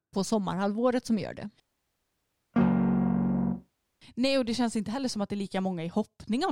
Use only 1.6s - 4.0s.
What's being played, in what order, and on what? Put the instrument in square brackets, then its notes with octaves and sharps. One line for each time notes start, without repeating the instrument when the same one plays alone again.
[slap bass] C#2 F#3 A#3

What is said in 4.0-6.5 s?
Nej och det känns inte heller som att det är lika många i hoppning av